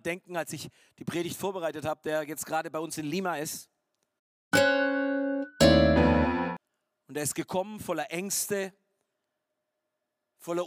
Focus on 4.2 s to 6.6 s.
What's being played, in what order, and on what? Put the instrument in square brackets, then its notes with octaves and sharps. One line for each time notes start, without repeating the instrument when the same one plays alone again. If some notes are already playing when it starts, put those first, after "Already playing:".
[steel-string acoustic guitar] C#4 C5 C#5 [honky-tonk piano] F#6
[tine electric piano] D#2 A3 D#4 [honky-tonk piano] C4 E4 [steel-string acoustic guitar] C#5 D5 F5
[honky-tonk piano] F2 B3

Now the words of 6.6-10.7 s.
Und er ist gekommen voller Ängste, voller